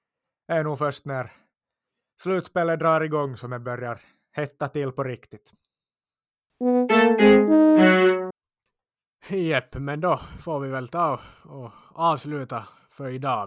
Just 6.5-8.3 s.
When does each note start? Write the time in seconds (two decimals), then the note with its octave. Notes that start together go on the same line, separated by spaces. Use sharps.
6.62 B3
6.90 A3 A#3 A4
7.19 G#3 C4 G#4
7.48 D#4
7.77 F#3 F#4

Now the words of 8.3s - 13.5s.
Jepp, men då får vi väl ta och avsluta för idag.